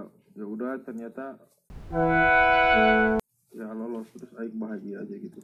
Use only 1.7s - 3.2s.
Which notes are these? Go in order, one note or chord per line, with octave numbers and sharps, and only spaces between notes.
E3 E4 B4 F#5
A3